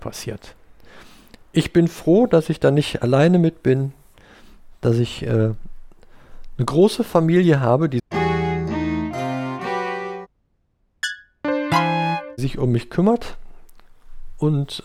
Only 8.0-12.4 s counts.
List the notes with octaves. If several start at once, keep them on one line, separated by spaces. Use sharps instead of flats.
E2 G3 F#4 G#4
E2 A3 D#4
C3 D#4 F4 C5
F#3 F#4 G4 B4
F#6 G#6 A6
D4 C5
E3 F5 G#5 B5 C6